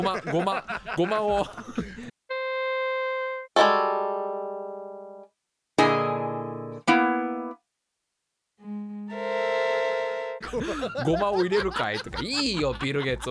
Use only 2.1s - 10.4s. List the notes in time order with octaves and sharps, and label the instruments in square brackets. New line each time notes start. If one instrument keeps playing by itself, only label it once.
[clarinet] C5
[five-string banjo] G3 G#3 E4 F#4 A4
[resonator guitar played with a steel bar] A#2 D3 E4 G#4 D#5 G#5
A#3 B3 E4
[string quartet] G#3
A4 A#4 C5 E5